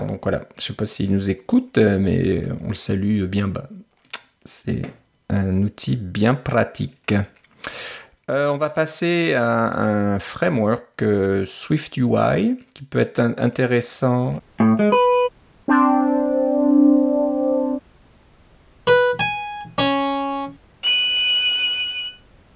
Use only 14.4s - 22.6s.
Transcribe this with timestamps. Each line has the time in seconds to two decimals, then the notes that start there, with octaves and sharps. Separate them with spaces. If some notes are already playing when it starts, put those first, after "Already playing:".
14.60 A2
14.79 G#3
14.92 B4
15.68 C4 D4
18.87 B4
19.19 G#5
19.78 C#4
20.83 F#6 D#7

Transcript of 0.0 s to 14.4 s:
donc voilà. Je sais pas s'il nous écoute, euh, mais on le salue bien bas. C'est un outil bien pratique. Euh, on va passer à un framework euh, SwiftUI qui peut être in- intéressant.